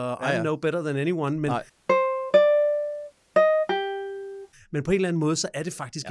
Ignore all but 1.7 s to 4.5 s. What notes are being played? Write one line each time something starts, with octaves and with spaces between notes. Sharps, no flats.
C5
D5
D#5
G4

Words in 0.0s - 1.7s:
ja, ja. I know better than anyone, men,